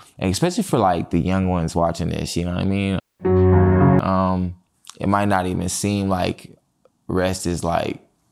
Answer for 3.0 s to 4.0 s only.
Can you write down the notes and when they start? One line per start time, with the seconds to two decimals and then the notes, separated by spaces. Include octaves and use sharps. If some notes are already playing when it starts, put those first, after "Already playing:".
3.25 F#2 F#3
3.53 D#2
3.80 C#3